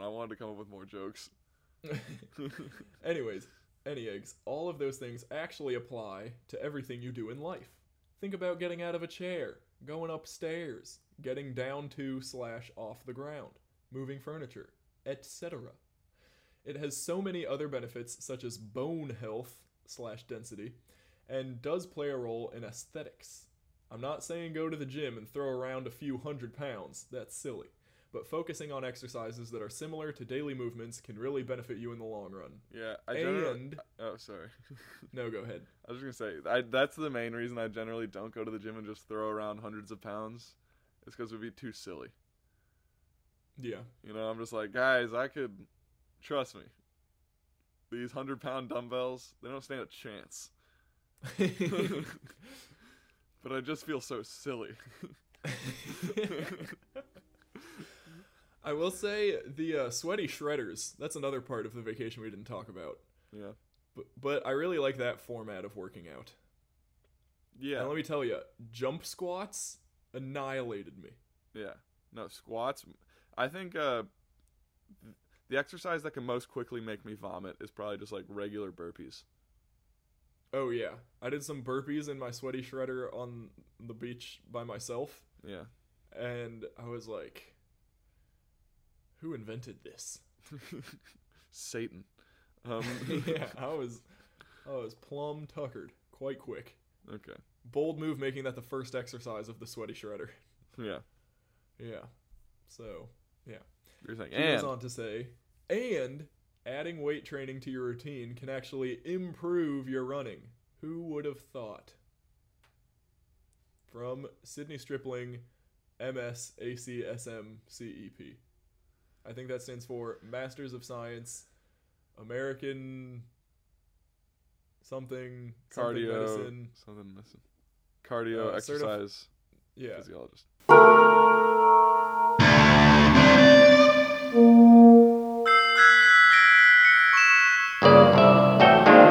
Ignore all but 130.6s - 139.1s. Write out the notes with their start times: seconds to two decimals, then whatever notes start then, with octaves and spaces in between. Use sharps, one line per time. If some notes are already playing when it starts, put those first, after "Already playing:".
130.69 A3 A#4
132.40 D2 D3
133.15 C4 D5
133.38 D5
134.35 A#3
135.46 E6 G6 C7
135.76 E6 F#6 G#6 B6
136.01 F#6 B6
136.30 F6 A#6 D7
136.85 C#7
137.13 C#6 E7
137.82 G1 C#3 A#3 D5
138.13 C2 D5 E5
138.60 A1 A3 F#4 A4 C#5 G5
138.86 D#3 G#3 A#3 C4 D4 F4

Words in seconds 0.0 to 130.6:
I wanted to come up with more jokes. anyways any eggs all of those things actually apply to everything you do in life think about getting out of a chair going upstairs getting down to slash off the ground moving furniture etc It has so many other benefits, such as bone health slash density, and does play a role in aesthetics. I'm not saying go to the gym and throw around a few hundred pounds, that's silly. But focusing on exercises that are similar to daily movements can really benefit you in the long run. Yeah, I generally. And Oh, sorry. no, go ahead. I was just gonna say I, that's the main reason I generally don't go to the gym and just throw around hundreds of pounds. It's because it would be too silly. Yeah. You know, I'm just like, guys, I could trust me. These hundred pound dumbbells, they don't stand a chance. But I just feel so silly. I will say the uh, sweaty shredders. That's another part of the vacation we didn't talk about. yeah. But but I really like that format of working out. Yeah. And let me tell you, jump squats annihilated me. Yeah. No, squats. I think uh, the exercise that can most quickly make me vomit is probably just like regular burpees. Oh yeah, I did some burpees in my sweaty shredder on the beach by myself, Yeah. And I was like, "Who invented this?" Satan. Um, yeah, I was, I was plumb tuckered quite quick. okay. Bold move, making that the first exercise of the sweaty shredder. Yeah. Yeah, so yeah. You're saying, She goes on to say, and adding weight training to your routine can actually improve your running. Who would have thought? From Sydney Stripling, MS ACSM I think that stands for Masters of Science, American something, something cardio. medicine. Something missing. Cardio Uh, certif- exercise Yeah. physiologist.